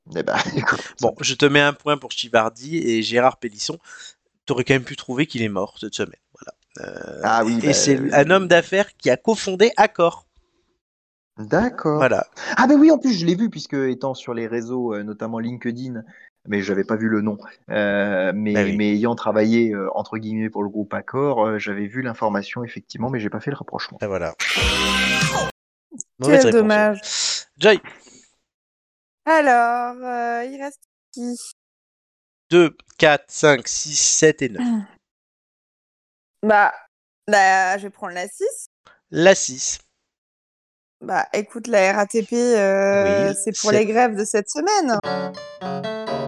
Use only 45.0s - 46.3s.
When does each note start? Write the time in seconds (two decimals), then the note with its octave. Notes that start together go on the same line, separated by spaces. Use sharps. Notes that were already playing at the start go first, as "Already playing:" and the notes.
45.04 D3 F#3 C#4 D4
45.35 D5 C6
45.61 C#3 F#3
45.84 A3 E5
46.07 D#2 C#3 E4 B5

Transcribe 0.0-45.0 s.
Eh ben. Bon, je te mets un point pour Chivardi et Gérard Pélisson. T'aurais quand même pu trouver qu'il est mort cette semaine. Voilà. Euh, Ah oui. et bah, c'est un homme d'affaires qui a cofondé Accor. D'accord. Voilà. Ah ben oui, en plus je l'ai vu puisque étant sur les réseaux, euh, notamment LinkedIn, mais j'avais pas vu le nom. Euh, mais, Ah oui. mais ayant travaillé euh, entre guillemets pour le groupe Accor, euh, j'avais vu l'information effectivement, mais j'ai pas fait le rapprochement. Et voilà. Quel réponse. dommage. Joy, Alors, euh, il reste qui? 2, 4, 5, 6, 7 et 9. Bah, là, je vais prendre la 6. La 6. Bah, écoute, la RATP, euh, Oui, c'est pour les grèves de cette semaine.